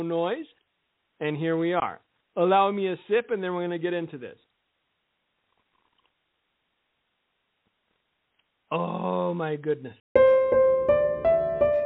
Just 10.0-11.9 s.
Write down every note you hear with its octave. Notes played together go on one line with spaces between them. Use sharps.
C5
C5
D5
E5
D5